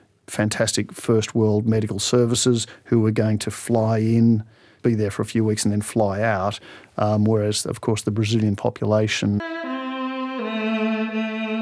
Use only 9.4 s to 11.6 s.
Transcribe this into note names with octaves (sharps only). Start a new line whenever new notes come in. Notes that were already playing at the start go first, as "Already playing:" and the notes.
Already playing: E4
C4
A3
A3